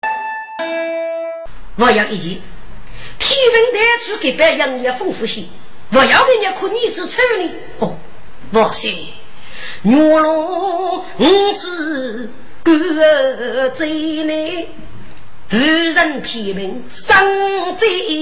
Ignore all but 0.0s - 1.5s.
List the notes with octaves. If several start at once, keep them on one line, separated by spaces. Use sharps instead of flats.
A5
E4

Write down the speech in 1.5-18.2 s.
我要一句。天文台去给别人也丰富些，不要给人看你只丑呢。哦，不行，月落五子各在内，无人天文生在